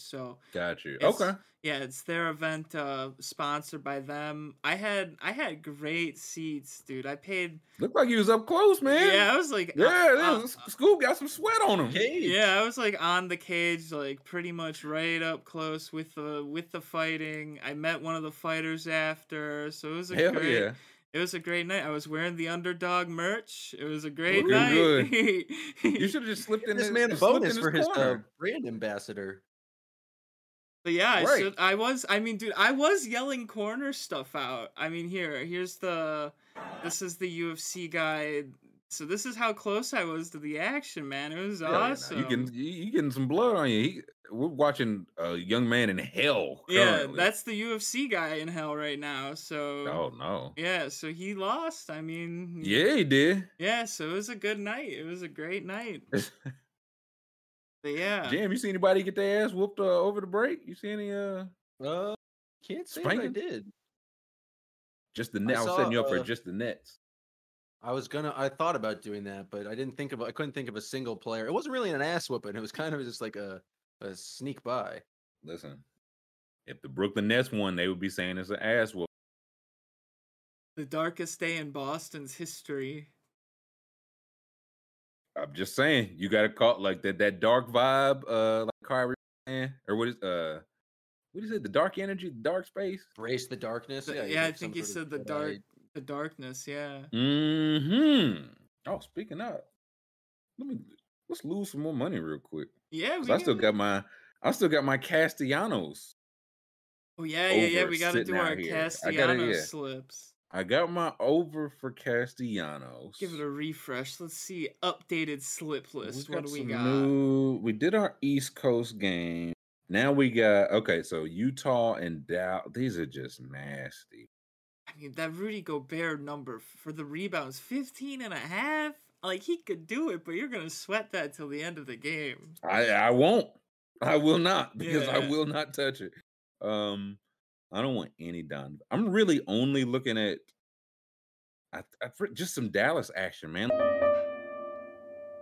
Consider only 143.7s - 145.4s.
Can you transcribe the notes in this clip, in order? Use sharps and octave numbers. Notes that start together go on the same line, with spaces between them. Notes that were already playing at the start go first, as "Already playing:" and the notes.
Already playing: D#5
D5
D5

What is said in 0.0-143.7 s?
So got you. Okay. yeah, it's their event, uh, sponsored by them. I had I had great seats, dude. I paid. Looked like he was up close, man. Yeah, I was like, uh, Yeah, uh, this Scoob got some sweat on him. yeah, I was like on the cage, like pretty much right up close with the with the fighting. I met one of the fighters after, so it was a Hell great. yeah. It was a great night. I was wearing the underdog merch. It was a great Looking night. good. You should have just slipped in this the- man a slipped in bonus for his uh, brand ambassador. But yeah, I, should, I was. I mean, dude, I was yelling corner stuff out. I mean, here, here's the. This is the UFC guy. So this is how close I was to the action, man. It was Yeah, yeah, awesome. You can you, you getting some blood on you. He, we're watching a young man in hell. yeah, that's the UFC guy in hell right now. So Oh no. yeah, so he lost. I mean, Yeah, he did. yeah. So it was a good night. It was a great night. Yeah, Jam, you see anybody get their ass whooped uh, over the break? You see any uh Uh, can't say I did. just the net? I, was saw, setting you up for uh, just the nets. I was gonna. I thought about doing that, but I didn't think of. I couldn't think of a single player. It wasn't really an ass whooping. It was kind of just like a a sneak by. Listen, if the Brooklyn Nets won, they would be saying it's an ass whoop. the darkest day in Boston's history. I'm just saying, you got to call like that that dark vibe, uh, like Kyrie, man, or what is uh, what is it? The dark energy, the dark space. Brace the darkness. The- Yeah, yeah, I think you sort of said the Jedi- dark, the darkness. Yeah. Mm-hmm. Oh, speaking of, let me let's lose some more money real quick. Yeah, we I still got my I still got my Castellanos. Oh yeah, yeah, yeah. We got to do our here. I gotta- yeah. slips. I got my over for Castellanos. Give it a refresh. Let's see updated slip list. What do we got? New, we did our East Coast game. Now we got okay. So Utah and Dow. These are just nasty. That Rudy Gobert number for the rebounds, 15 and a half. Like he could do it, but you're gonna sweat that till the end of the game. I I won't. I will not because I will not touch it. Um, I don't want any Don. I'm really only looking at. I, I just some Dallas action, man.